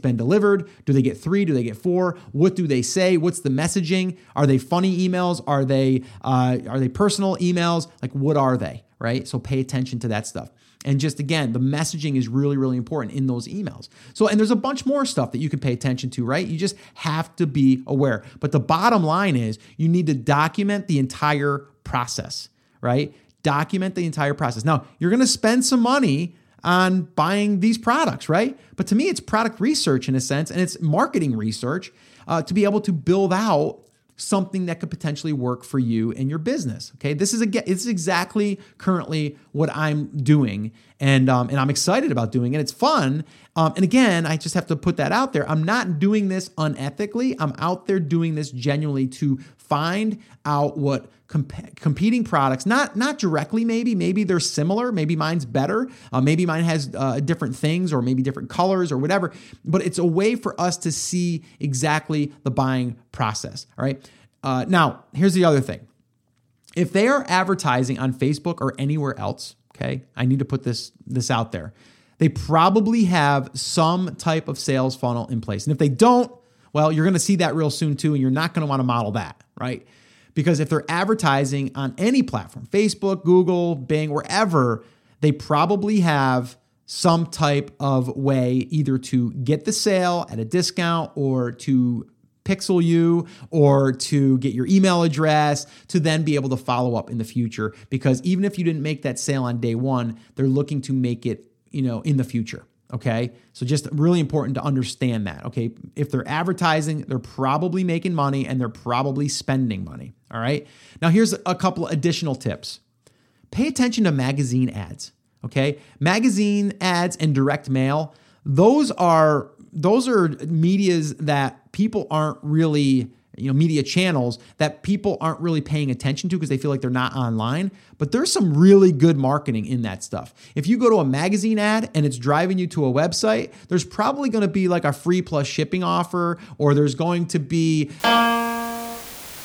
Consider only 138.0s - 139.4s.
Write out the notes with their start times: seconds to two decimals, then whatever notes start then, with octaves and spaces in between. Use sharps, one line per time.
138.04 A#3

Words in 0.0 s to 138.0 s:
been delivered? Do they get three? Do they get four? What do they say? What's the messaging? Are they funny emails? Are they uh, are they personal emails? Like what are they? Right. So pay attention to that stuff. And just again, the messaging is really, really important in those emails. So, and there's a bunch more stuff that you can pay attention to, right? You just have to be aware. But the bottom line is you need to document the entire process, right? Document the entire process. Now, you're going to spend some money on buying these products, right? But to me, it's product research in a sense, and it's marketing research uh, to be able to build out something that could potentially work for you and your business. Okay, this is a this is exactly currently what I'm doing, and um, and I'm excited about doing it. It's fun, um, and again, I just have to put that out there. I'm not doing this unethically. I'm out there doing this genuinely to find out what comp- competing products, not not directly, maybe maybe they're similar. Maybe mine's better. Uh, maybe mine has uh, different things, or maybe different colors, or whatever. But it's a way for us to see exactly the buying process. All right. Uh, now, here's the other thing. If they are advertising on Facebook or anywhere else, okay, I need to put this this out there. They probably have some type of sales funnel in place, and if they don't, well, you're going to see that real soon too, and you're not going to want to model that, right? Because if they're advertising on any platform, Facebook, Google, Bing, wherever, they probably have some type of way either to get the sale at a discount or to pixel you or to get your email address to then be able to follow up in the future. Because even if you didn't make that sale on day 1 they're looking to make it you know in the future Okay. So just really important to understand that. Okay. If they're advertising, they're probably making money and they're probably spending money. All right. Now, here's a couple additional tips pay attention to magazine ads. Okay. Magazine ads and direct mail, those are those are medias that people aren't really you know media channels that people aren't really paying attention to because they feel like they're not online but there's some really good marketing in that stuff. If you go to a magazine ad and it's driving you to a website there's probably going to be like a free plus shipping offer or there's going to be